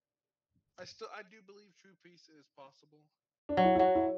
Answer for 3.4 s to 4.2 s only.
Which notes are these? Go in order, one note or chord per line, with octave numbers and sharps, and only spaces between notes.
D4
F#3
E4
E4
F#3 F#4
E4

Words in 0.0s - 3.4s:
I still I do believe true peace is possible.